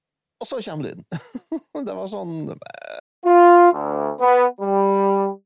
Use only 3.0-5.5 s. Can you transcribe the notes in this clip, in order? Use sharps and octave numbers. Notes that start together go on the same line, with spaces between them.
F4
D2
B3
G3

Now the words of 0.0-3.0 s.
og så kommer lyden. det var sånn